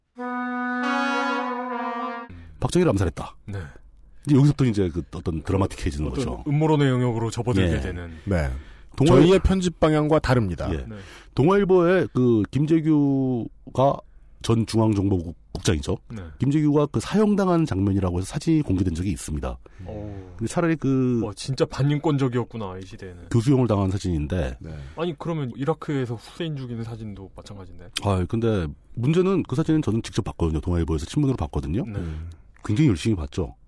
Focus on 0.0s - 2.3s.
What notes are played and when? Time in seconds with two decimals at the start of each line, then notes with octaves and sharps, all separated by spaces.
0.16 B3
0.83 C#4
1.70 A#3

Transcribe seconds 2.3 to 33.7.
박정희를 암살했다. 네. 이제 여기서부터 이제 그 어떤 드라마틱해지는 어떤 거죠. 음모론의 영역으로 접어들게 예. 되는. 네. 동아일- 저희의 편집 방향과 다릅니다. 예. 동아일보의 그 김재규가 전 중앙정보국 국장이죠. 네. 김재규가 그 사형당한 장면이라고 해서 사진이 공개된 적이 있습니다. 어. 근데 차라리 그 와, 진짜 반인권적이었구나, 이 시대에는. 교수형을 당한 사진인데 아니, 그러면 이라크에서 후세인 죽이는 사진도 마찬가지인데. 아 근데 문제는 그 사진은 저는 직접 봤거든요. 동아일보에서 친문으로 봤거든요. 네. 굉장히 열심히 봤죠.